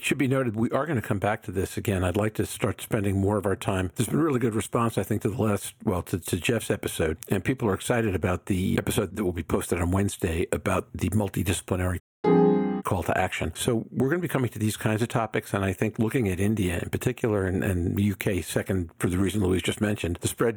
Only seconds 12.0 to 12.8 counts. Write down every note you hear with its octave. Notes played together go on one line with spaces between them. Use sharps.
G2 F3 C4 G#4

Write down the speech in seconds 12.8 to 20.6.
call to action. So we're going to be coming to these kinds of topics, and I think looking at India in particular and, and the UK second for the reason Louise just mentioned, the spread